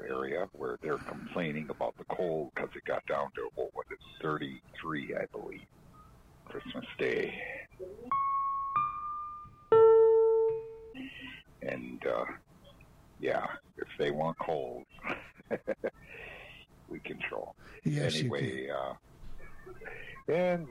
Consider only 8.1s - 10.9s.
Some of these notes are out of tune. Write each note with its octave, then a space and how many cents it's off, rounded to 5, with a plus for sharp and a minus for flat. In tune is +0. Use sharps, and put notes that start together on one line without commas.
C#6 -20
D6 +35
A4 +30